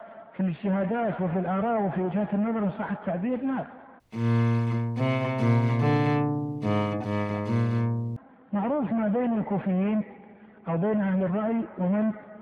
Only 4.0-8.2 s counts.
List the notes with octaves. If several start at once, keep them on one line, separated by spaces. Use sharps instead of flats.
A#2
C3
A#2
D3
G#2
G#2
A#2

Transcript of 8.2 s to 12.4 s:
معروف ما بين الكوفيين أو بين أهل الرأي ومن